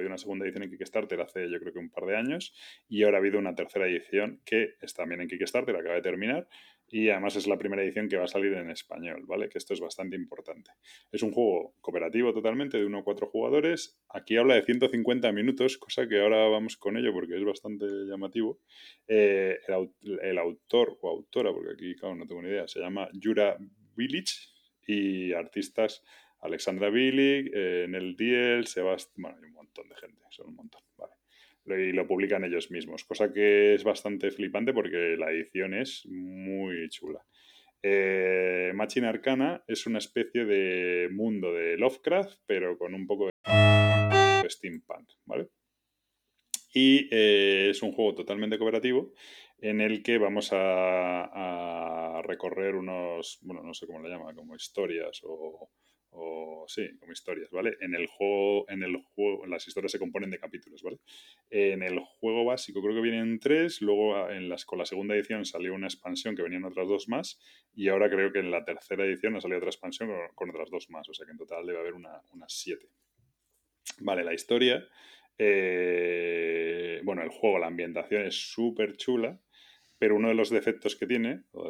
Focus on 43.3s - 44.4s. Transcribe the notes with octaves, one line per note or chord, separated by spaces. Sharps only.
G#2 E5
G4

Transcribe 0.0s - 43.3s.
habido una segunda edición en Kickstarter hace yo creo que un par de años, y ahora ha habido una tercera edición que está también en Kickstarter, acaba de terminar, y además es la primera edición que va a salir en español, ¿vale? Que esto es bastante importante. Es un juego cooperativo totalmente de 1 a 4 jugadores. Aquí habla de 150 minutos, cosa que ahora vamos con ello porque es bastante llamativo. Eh, el, autor o autora, porque aquí, claro, no tengo ni idea, se llama Yura Village y artistas Alexandra Billy, eh, Nel Diel, Sebastián, bueno, hay un montón de gente, son un montón, ¿vale? Y lo publican ellos mismos, cosa que es bastante flipante porque la edición es muy chula. Eh, Machine Arcana es una especie de mundo de Lovecraft, pero con un poco